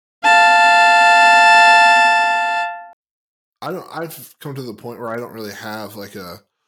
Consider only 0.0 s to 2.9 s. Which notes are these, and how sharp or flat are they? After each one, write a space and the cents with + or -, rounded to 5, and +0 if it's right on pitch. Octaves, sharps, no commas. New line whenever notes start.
F5 -10 A5 +0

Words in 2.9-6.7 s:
I don't. I've come to the point where I don't really have like a